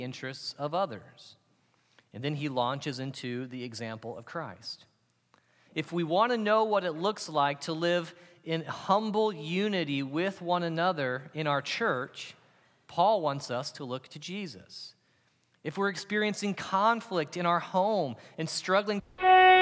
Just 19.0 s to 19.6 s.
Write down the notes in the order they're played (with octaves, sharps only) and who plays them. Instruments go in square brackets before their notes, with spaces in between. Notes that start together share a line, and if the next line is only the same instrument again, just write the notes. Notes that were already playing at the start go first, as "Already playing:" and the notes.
[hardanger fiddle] F#4